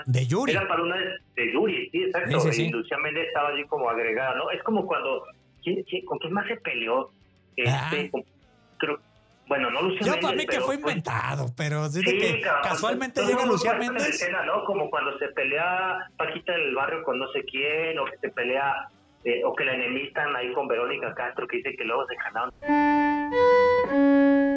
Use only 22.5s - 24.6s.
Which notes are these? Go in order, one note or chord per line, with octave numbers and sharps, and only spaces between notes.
D4
B4
C#4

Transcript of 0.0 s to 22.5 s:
De Yuri. Era para una de, de Yuri, sí, exacto. Sí. Y Lucía Méndez estaba allí como agregada, ¿no? Es como cuando, ¿quién- quién- ¿con quién más se peleó? Este, Ah. con- creo, bueno, no Lucía Yo Méndez. para mí que pero, fue pues, inventado, pero sí que cabrón, casualmente llega Lucía Méndez. escena, ¿no? Como cuando se pelea Paquita del barrio con no sé quién, o que se pelea, eh, o que la enemistan ahí con Verónica Castro, que dice que luego se jalaron